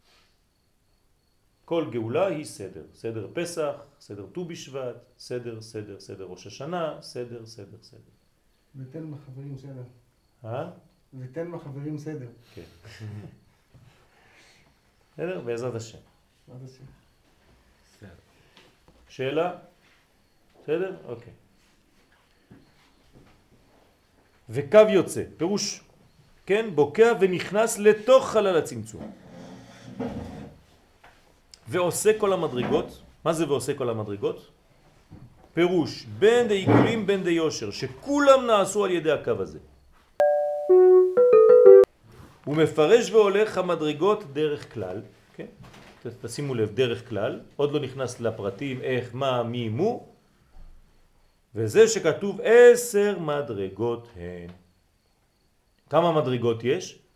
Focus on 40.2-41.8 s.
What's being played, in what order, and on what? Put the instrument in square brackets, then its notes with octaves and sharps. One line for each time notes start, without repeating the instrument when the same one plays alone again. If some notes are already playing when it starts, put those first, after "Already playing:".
Already playing: [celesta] D5 F#5
[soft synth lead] F#4
[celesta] B4
A4
B4
[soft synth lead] G4 [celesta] B4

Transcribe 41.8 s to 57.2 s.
הוא מפרש והולך המדרגות דרך כלל, כן? תשימו לב, דרך כלל, עוד לא נכנס לפרטים איך, מה, מי, מו, וזה שכתוב עשר מדרגות הן. כמה מדרגות יש?